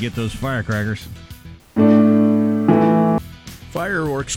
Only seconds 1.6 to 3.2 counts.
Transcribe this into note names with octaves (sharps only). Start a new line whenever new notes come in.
A2 A3 D4
E3 A3 E4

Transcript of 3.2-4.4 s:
Fireworks